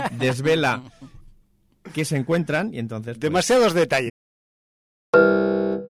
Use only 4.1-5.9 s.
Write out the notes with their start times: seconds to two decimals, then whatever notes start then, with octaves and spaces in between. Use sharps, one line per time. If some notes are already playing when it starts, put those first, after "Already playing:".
5.14 C2 B4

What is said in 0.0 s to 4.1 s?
desvela que se encuentran y entonces... pues, Demasiados detalles.